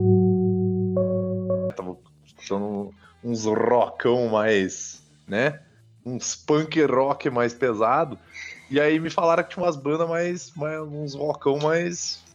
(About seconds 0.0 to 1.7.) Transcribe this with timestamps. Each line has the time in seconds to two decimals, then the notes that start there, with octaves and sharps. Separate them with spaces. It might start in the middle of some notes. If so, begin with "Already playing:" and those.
Already playing: G#2 F#3 F#4
0.97 C#5
1.50 C#5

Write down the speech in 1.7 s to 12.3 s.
Tava escutando uns rockão mais, né? Uns punk rock mais pesado. E aí me falaram que tinha umas bandas mais, mais. uns rockão mais.